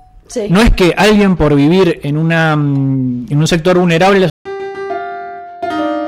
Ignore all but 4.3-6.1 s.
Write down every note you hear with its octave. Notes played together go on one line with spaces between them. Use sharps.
G4
G4
G4
F4
F4
D#4
D4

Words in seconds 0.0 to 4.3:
Sí. No es que alguien por vivir en, una, mm, en un sector vulnerable de la